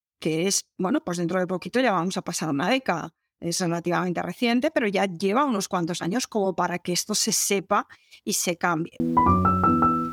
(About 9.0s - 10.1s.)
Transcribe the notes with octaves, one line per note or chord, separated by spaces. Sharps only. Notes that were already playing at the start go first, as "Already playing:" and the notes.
Already playing: E3 B3
B5
F#2 D6
E6
E3 B3 E6
E6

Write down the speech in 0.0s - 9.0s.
que es, bueno, pues dentro de poquito ya vamos a pasar una década, es relativamente reciente, pero ya lleva unos cuantos años como para que esto se sepa y se cambie.